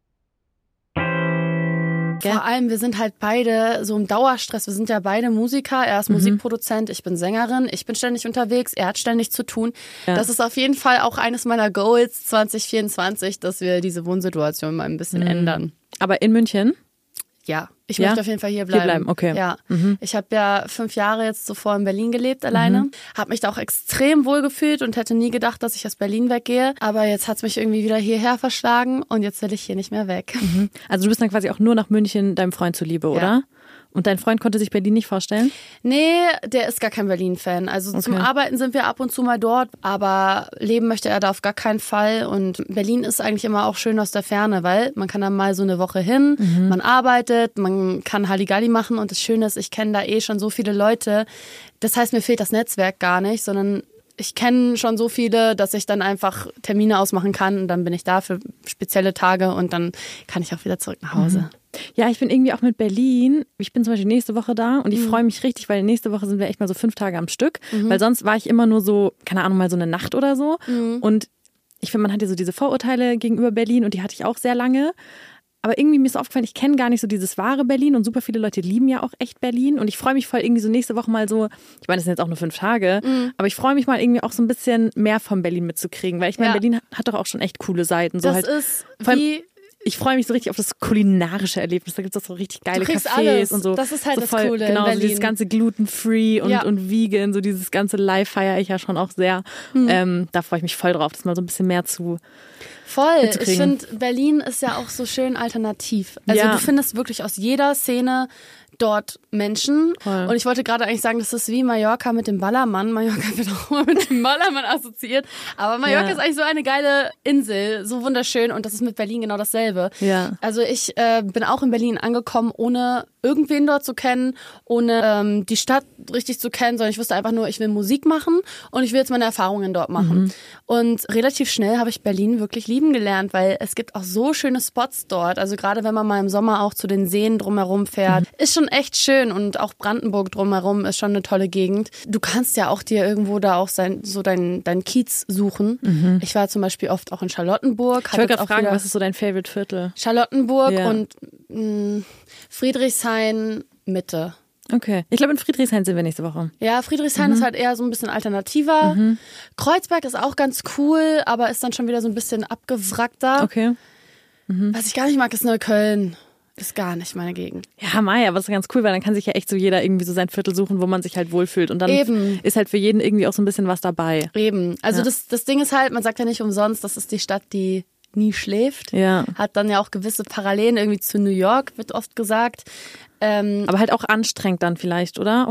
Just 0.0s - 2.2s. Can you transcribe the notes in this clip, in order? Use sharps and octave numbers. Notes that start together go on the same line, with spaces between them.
E3 C#4 G4 C5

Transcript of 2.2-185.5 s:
gell? Vor allem, wir sind halt beide so im Dauerstress. Wir sind ja beide Musiker. Er ist Mhm. Musikproduzent, ich bin Sängerin, ich bin ständig unterwegs, er hat ständig zu tun. Ja. Das ist auf jeden Fall auch eines meiner Goals 2024, dass wir diese Wohnsituation mal ein bisschen Mhm. ändern. Aber in München? Ja, ich Ja? möchte auf jeden Fall hier bleiben. bleiben, okay. Mhm. Ja, ich habe ja fünf Jahre jetzt zuvor in Berlin gelebt alleine, habe mich da auch extrem wohl gefühlt und hätte nie gedacht, dass ich aus Berlin weggehe. Aber jetzt hat's mich irgendwie wieder hierher verschlagen und jetzt will ich hier nicht mehr weg. Also du bist dann quasi auch nur nach München deinem Freund zuliebe, oder? Und dein Freund konnte sich Berlin nicht vorstellen? Nee, der ist gar kein Berlin-Fan. Also zum Arbeiten sind wir ab und zu mal dort, aber leben möchte er da auf gar keinen Fall. Und Berlin ist eigentlich immer auch schön aus der Ferne, weil man kann dann mal so eine Woche hin, man arbeitet, man kann Halligalli machen und das Schöne ist, ich kenne da eh schon so viele Leute. Das heißt, mir fehlt das Netzwerk gar nicht, sondern ich kenne schon so viele, dass ich dann einfach Termine ausmachen kann und dann bin ich da für spezielle Tage und dann kann ich auch wieder zurück nach Hause. Mhm. Ja, ich bin irgendwie auch mit Berlin. Ich bin zum Beispiel nächste Woche da und ich Mhm. freue mich richtig, weil nächste Woche sind wir echt mal so fünf Tage am Stück. Weil sonst war ich immer nur so, keine Ahnung, mal so eine Nacht oder so. Mhm. Und ich finde, man hat ja so diese Vorurteile gegenüber Berlin und die hatte ich auch sehr lange. Aber irgendwie mir ist aufgefallen, ich kenne gar nicht so dieses wahre Berlin und super viele Leute lieben ja auch echt Berlin. Und ich freue mich voll irgendwie so nächste Woche mal so, ich meine, das sind jetzt auch nur fünf Tage, Mhm. aber ich freue mich mal irgendwie auch so ein bisschen mehr von Berlin mitzukriegen, weil ich meine, Ja. Berlin hat- doch auch schon echt coole Seiten. So Das halt, ist wie ich freue mich so richtig auf das kulinarische Erlebnis. Da gibt es auch so richtig geile Cafés alles. und so. Das ist halt so das Coole Genau, so dieses ganze gluten-free und, Ja. und vegan, so dieses ganze Live feiere ich ja schon auch sehr. Hm. Ähm, da freue ich mich voll drauf, das mal so ein bisschen mehr zu. Voll. Ich finde, Berlin ist ja auch so schön alternativ. Also Ja. du findest wirklich aus jeder Szene dort Menschen. Voll. Und ich wollte gerade eigentlich sagen, das ist wie Mallorca mit dem Ballermann. Mallorca wird auch immer mit dem Ballermann assoziiert. Aber Mallorca Ja. ist eigentlich so eine geile Insel, so wunderschön. Und das ist mit Berlin genau dasselbe. Ja. Also ich äh, bin auch in Berlin angekommen, ohne irgendwen dort zu kennen, ohne ähm, die Stadt richtig zu kennen, sondern ich wusste einfach nur, ich will Musik machen und ich will jetzt meine Erfahrungen dort machen. Mhm. Und relativ schnell habe ich Berlin wirklich lieben gelernt, weil es gibt auch so schöne Spots dort. Also gerade wenn man mal im Sommer auch zu den Seen drumherum fährt, Mhm. ist schon echt schön und auch Brandenburg drumherum ist schon eine tolle Gegend. Du kannst ja auch dir irgendwo da auch sein, so dein, dein Kiez suchen. Ich war zum Beispiel oft auch in Charlottenburg. Mhm. Ich wollte gerade fragen, was ist so dein Favorite Viertel? Charlottenburg Ja. und mh, Friedrichshain Mitte. Okay. Ich glaube, in Friedrichshain sind wir nächste Woche. Ja, Friedrichshain Mhm. ist halt eher so ein bisschen alternativer. Kreuzberg ist auch ganz cool, aber ist dann schon wieder so ein bisschen abgewrackter. Okay. Was ich gar nicht mag, ist Neukölln. Ist gar nicht meine Gegend. Ja, Maya, aber das ist ganz cool, weil dann kann sich ja echt so jeder irgendwie so sein Viertel suchen, wo man sich halt wohlfühlt. Und dann Eben. ist halt für jeden irgendwie auch so ein bisschen was dabei. Eben. Also Ja. das, das Ding ist halt, man sagt ja nicht umsonst, das ist die Stadt, die nie schläft. Ja. Hat dann ja auch gewisse Parallelen irgendwie zu New York, wird oft gesagt. Ähm, Aber halt auch anstrengend dann vielleicht, oder?